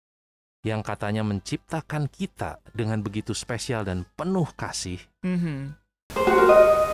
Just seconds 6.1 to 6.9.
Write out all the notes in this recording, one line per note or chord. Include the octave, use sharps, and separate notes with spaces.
C5
F#4
A#4
D#5